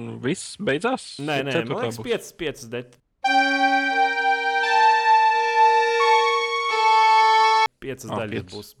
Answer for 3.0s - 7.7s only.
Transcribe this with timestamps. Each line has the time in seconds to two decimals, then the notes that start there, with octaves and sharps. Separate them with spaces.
3.24 C#4 G5
3.93 A#4
4.63 A5
5.31 A#4
6.00 C#6
6.69 A4